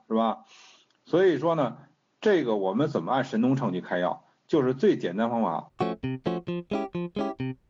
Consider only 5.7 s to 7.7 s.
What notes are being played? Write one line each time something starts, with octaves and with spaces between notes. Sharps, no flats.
F3 A3 C#4 F#4
C3
F3 A3 C#4 F#4
F3
G#3 C#4 E4 G4
F3
G#3 C#4 E4 G4
C3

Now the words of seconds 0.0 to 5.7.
是吧？所以说呢，这个我们怎么按神农秤去开药，就是最简单方法。